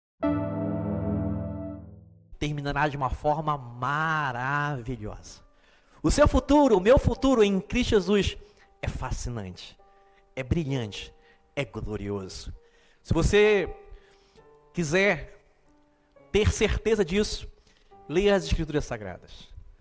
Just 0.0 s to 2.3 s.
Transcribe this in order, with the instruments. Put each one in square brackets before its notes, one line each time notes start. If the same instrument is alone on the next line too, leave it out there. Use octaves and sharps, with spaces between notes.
[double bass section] E2 G#2 [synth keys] D4 E5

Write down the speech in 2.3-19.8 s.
terminará de uma forma maravilhosa. O seu futuro, o meu futuro em Cristo Jesus é fascinante, é brilhante, é glorioso. Se você quiser ter certeza disso, leia as Escrituras Sagradas.